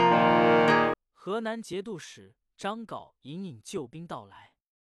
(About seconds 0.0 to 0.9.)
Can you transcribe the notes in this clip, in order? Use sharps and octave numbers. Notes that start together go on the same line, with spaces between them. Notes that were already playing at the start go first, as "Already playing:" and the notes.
Already playing: C3 F3 A#3 F4 A#4
A#2 D#3
A#3 G#4 D#5